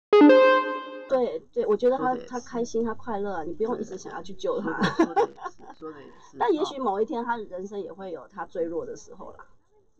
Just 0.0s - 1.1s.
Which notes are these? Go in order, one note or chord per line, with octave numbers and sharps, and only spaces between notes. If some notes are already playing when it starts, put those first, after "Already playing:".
G#4
D4
C5